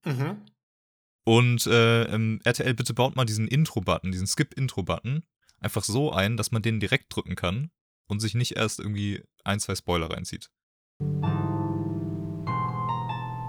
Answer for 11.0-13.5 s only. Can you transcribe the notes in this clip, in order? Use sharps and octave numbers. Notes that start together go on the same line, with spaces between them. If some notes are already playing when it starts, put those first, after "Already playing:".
Already playing: G2 D3 F#3
G#2 E3 G3 C4 D#4 A5
B2 G#3 C4 C6
C6
A#5
A5